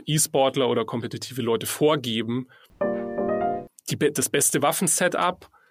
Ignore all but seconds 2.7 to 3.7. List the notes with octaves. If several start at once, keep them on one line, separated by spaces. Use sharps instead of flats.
G3 A#3 F4 D5
G3 A#3 F4 D5
D#5
F5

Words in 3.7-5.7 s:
die, das beste Waffensetup